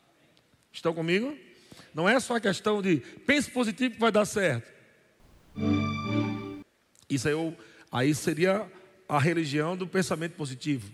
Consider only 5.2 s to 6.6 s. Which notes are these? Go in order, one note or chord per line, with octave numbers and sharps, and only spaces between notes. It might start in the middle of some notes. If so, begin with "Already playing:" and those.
G2 D3 A3 D6
A2 G3 D4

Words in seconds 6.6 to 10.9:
Isso aí eu Aí seria a religião do pensamento positivo.